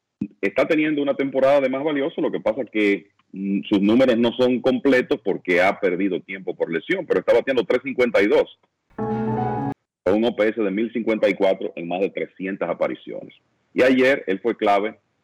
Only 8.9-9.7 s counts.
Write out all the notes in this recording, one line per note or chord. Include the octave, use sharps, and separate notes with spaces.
B2 A3 G#5
B2 G#3 B3 A5
F#5
G#5
C#3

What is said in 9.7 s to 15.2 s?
con un OPS de 1054 en más de 300 apariciones. Y ayer él fue clave